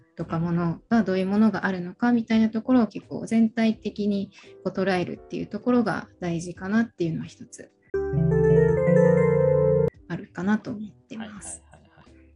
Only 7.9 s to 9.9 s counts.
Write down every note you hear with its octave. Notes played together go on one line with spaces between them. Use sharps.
D2 G4
C#3 E3
D2 A4
A4
C#3 E3
A#4
F2 A4
C5
D3 F3 B4
A4
F2 A#4
C5